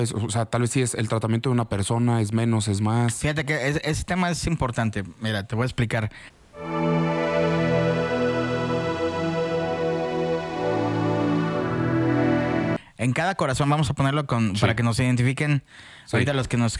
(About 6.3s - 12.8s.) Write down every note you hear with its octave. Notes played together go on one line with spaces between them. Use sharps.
E2 E3 A4 D5
B4 E5
E2 B2
B4 E5
F#2 E3
E2 E3 F#4 B4
A2 E3 D4 F#4
D4
E2 B2 E4
D4 F#4
A2 E4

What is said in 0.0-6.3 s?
es? O sea, tal vez sí es el tratamiento de una persona, es menos, es más. Fíjate que es- ese tema es importante. Mira, te voy a explicar.